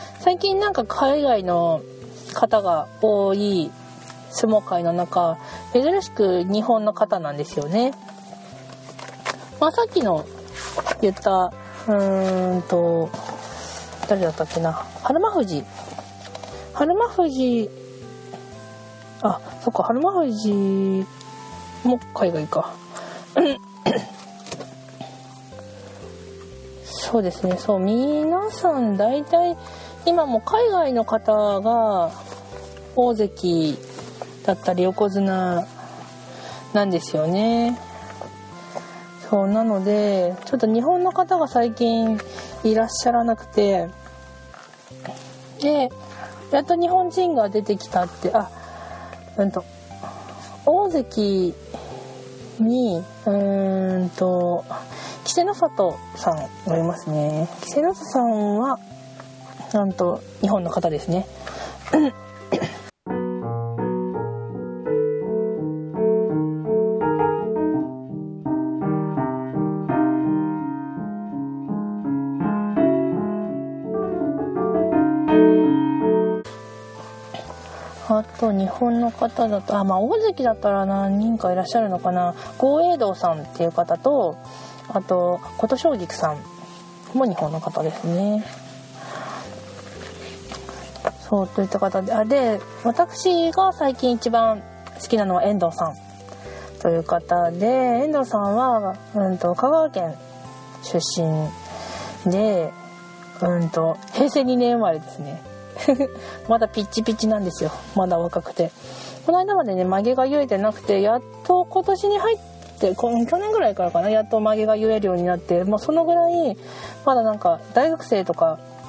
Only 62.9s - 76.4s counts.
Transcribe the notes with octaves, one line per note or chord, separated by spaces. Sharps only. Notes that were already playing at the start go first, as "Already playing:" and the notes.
F#3 B3
A#2
F#3 B3
A#2 G#4 A#4
F#3
B3
D#3 A4 B4
F#3 A3
D#3
F#3 A3
D#3
F#3 A3
D#3 G#4 A#4
G#4 A#4
F#3 A3
D#4
C3
D#3 G3
C3 D#4
D#3 G3
C3
D#3 G3
C3 D#4 F4
D#3 G3
C#3
F3 G#3
C#3
F3 G#3
C#3
F3 G#3
C#3 E4 F#4
F3 G#3
C#3
F#3 A3
G4
F#4
F4
C#3 D4 E4
F#4 G#4
F#3 A3 F4 G4
E4 F#4
C#3 D#4 F4
F#3 A3 D#4
C#3
F#3 A3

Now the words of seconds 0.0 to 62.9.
最近なんか海外の方が多い相撲界の中珍しく日本の方なんですよね。まあ、さっきの言ったうーんと誰だったっけな春馬富士春馬富士あそっか春馬富士も海外かそうですねそう皆さん大体今も海外の方が大関だったり横綱なんですよね。そうなのでちょっと日本の方が最近いらっしゃらなくてでやっと日本人が出てきたってあうんと大関にうーんと稀勢の里さんがいますね。稀勢の里さんはなんと日本の方ですね。